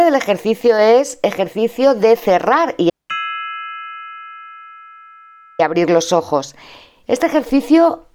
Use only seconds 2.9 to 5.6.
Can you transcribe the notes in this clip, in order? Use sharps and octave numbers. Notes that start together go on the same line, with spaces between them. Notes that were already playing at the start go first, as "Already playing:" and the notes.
E6 G#6 C7 D#7 E7 F#7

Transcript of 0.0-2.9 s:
del ejercicio es ejercicio de cerrar y